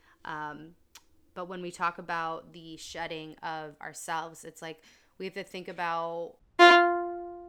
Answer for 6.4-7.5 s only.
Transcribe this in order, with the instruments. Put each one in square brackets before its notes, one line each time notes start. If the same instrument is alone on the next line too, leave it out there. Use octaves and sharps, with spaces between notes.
[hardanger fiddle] F4